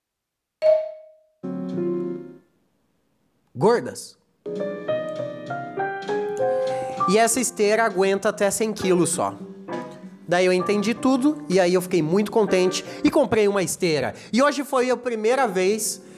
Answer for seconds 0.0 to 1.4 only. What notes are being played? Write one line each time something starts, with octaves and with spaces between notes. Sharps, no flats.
D#5 E5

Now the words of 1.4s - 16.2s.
gordas. E essa esteira aguenta até 100 quilos só. Daí eu entendi tudo e aí eu fiquei muito contente e comprei uma esteira. E hoje foi a primeira vez